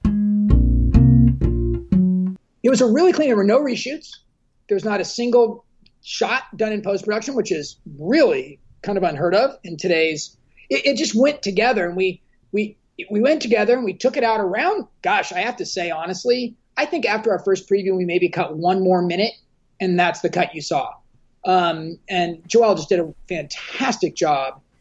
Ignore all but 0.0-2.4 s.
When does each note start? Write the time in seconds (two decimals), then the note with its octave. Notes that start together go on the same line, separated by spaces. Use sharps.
0.05 G#3
0.50 A#1 F2
0.94 C2 A#3
1.41 A#1 F4
1.92 F#3